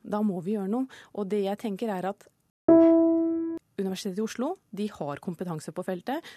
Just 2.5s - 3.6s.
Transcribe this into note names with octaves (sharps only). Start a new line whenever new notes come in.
E4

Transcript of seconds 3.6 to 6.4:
Universitetet i Oslo de har kompetanse på feltet.